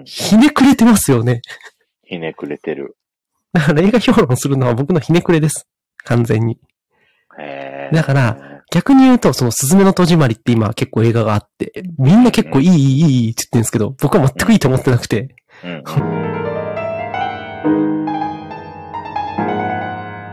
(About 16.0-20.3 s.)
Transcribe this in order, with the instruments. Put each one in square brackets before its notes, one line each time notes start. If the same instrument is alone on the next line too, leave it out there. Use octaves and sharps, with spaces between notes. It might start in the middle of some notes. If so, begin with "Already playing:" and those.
Already playing: [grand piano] G#2 E3 G3 A#3
A#4
A4
A#4
D5
D#5
E5
F5
F#5
G5
D#3 G#3 B3 D#4
G#5
G5
G#5
A5
A#5
A5
G#5
A5
G#2 F3 A#3 G#5
F#5
F#5
F#5
F#5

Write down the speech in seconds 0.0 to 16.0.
ひねくれてますよね。ひねくれてる。だから映画評論するのは僕のひねくれです。完全に。へーだから、逆に言うと、その、すずめの戸締まりって今結構映画があって、みんな結構いい、いい、いいって言ってるんですけど、僕は全くいいと思ってなくて、うんうん。